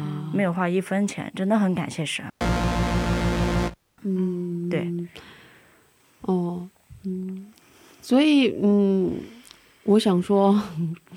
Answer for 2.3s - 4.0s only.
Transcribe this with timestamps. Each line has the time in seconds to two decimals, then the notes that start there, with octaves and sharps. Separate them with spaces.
2.41 A#1 A#2 F3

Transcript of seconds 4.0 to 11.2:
嗯，对，哦，嗯，所以嗯，我想说，